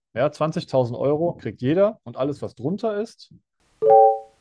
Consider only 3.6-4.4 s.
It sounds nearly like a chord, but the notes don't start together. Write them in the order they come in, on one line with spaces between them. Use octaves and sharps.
A4 C#5 G5